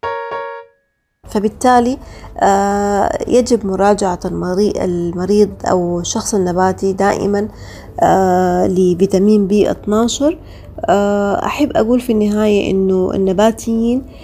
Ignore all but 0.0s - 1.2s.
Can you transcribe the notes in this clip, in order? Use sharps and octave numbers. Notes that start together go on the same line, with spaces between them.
A#4 C#5
A#4 C#5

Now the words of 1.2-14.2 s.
فبالتالي آه، يجب مراجعة المريض أو الشخص النباتي دائما آه، لفيتامين بي 12 أحب أقول في النهاية أنه النباتيين